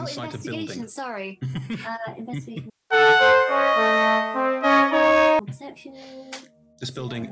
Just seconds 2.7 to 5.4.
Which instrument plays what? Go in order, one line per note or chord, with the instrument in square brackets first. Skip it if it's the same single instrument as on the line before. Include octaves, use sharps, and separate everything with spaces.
[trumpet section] A4 [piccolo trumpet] F#5
[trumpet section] C5
[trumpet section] C#4 [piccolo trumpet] D#5
[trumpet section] A3
C4
[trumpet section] C#4 [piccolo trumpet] D#5
[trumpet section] D#4 [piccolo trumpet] C#5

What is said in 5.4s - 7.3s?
or perception This building